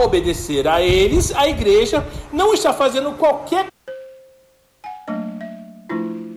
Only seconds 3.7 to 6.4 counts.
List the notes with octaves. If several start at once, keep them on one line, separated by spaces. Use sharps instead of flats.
C5
F#5 G#5
F#3 A3 A#3 D4 D#5
E5
F3 A3 D4 E4 F4